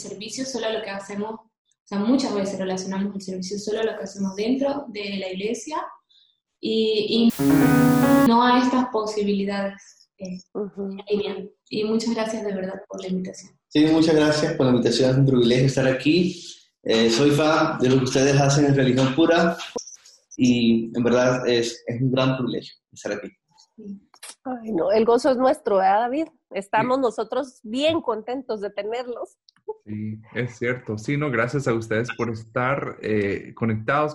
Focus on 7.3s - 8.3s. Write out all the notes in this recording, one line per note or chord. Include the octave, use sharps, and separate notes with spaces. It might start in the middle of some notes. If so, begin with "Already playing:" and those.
C#3
D#3
B3
C#4